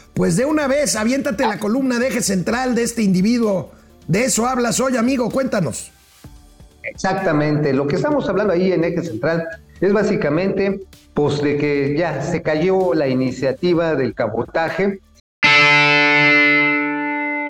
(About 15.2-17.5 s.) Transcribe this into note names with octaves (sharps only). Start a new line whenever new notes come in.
D4 A4